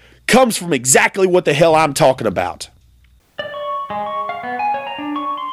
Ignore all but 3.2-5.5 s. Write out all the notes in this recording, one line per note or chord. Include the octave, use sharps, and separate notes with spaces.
D5
C#6
G#3
C#6
F5
B3
G#5
C#5
A#5
D4
C#6
C6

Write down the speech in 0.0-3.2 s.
comes from exactly what the hell I'm talking about.